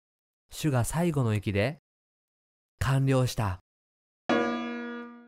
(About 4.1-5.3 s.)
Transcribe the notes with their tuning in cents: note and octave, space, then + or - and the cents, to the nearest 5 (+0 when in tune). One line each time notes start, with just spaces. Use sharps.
A#3 +40 E4 +0 C#5 +0